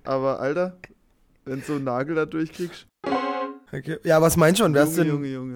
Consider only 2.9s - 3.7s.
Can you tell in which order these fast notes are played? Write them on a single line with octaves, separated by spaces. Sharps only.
G#4 C#4 C4 F#5 C5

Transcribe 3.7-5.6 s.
Okay. Ja, was meinst du? Wann wär's denn, Junge, Junge.